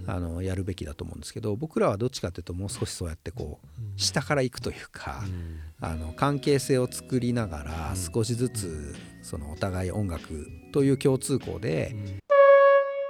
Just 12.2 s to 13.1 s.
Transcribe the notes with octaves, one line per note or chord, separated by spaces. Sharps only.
C#5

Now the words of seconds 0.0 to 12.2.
あのやるべきだと思うんですけど僕らはどっちかっていうともう少しそうやってこう下から行くというか、うん。あの関係性を作りながら少しずつそのお互い音楽という共通項で、